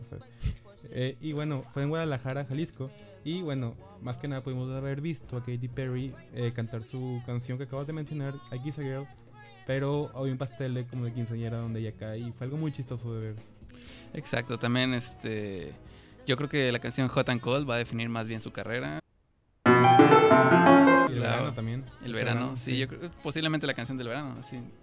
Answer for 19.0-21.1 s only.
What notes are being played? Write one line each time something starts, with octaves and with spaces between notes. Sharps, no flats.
B2
G5
D3
A4
C3
F3
C#4
C5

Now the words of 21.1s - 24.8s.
el verano también. El, verano, sí, Yo creo, posiblemente la canción del verano, así